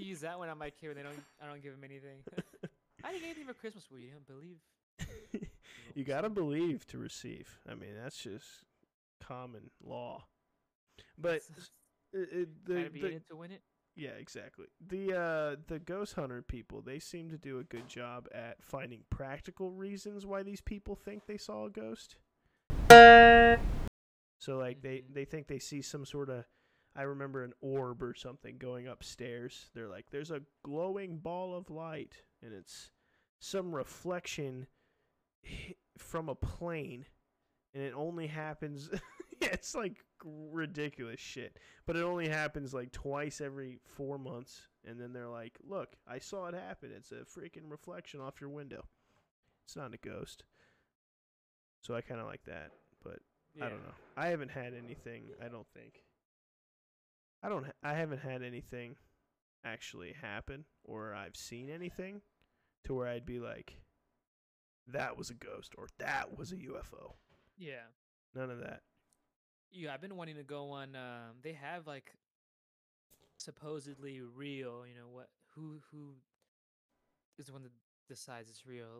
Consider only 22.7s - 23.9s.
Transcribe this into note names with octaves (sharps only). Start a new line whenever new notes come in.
A#3